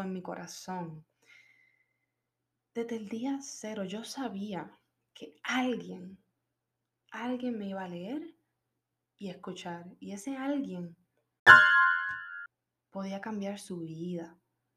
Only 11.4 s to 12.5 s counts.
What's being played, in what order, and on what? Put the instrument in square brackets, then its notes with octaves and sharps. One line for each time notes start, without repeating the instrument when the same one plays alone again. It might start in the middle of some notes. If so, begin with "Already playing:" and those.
[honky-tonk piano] C6 F6 F#6 G#6 A6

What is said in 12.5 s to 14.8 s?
podía cambiar su vida.